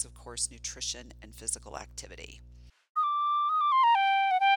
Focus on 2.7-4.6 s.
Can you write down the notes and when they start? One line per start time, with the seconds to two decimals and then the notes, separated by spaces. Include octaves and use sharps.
2.96 D#6
3.03 D6
3.49 D#6
3.61 D6
3.72 C6
3.83 A#5
3.95 G5
4.31 F#5
4.40 G5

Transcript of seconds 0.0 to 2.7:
of course, nutrition and physical activity.